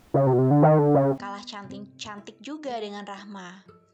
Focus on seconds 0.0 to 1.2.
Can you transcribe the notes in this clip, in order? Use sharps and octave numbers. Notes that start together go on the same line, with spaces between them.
C#3
C3
B2
C3
D3
D#3
D3
C#3